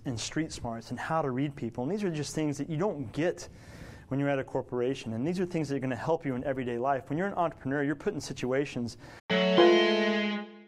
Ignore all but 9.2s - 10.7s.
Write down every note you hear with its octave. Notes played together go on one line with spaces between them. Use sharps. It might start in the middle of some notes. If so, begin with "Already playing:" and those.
F#3 A3
G#3 F4 B4 G#5 C6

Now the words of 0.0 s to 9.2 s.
and street smarts and how to read people and these are just things that you don't get when you're at a corporation. And these are things that are going to help you in everyday life. When you're an entrepreneur, you're put in situations